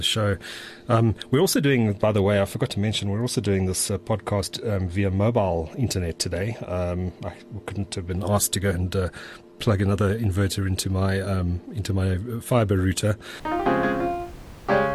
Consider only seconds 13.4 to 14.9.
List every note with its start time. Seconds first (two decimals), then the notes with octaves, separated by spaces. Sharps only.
13.45 D#4
13.51 F4
13.59 G4
13.66 C#3 F3 G#3 C4 G#4
13.83 G#3 G#4
14.00 F4
14.68 C#3 G3 G#3 C#4 G4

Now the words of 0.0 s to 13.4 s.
show. Um, we're also doing, by the way, I forgot to mention, we're also doing this uh, podcast um, via mobile internet today. Um, I couldn't have been asked to go and uh, plug another inverter into my um, into my fiber router.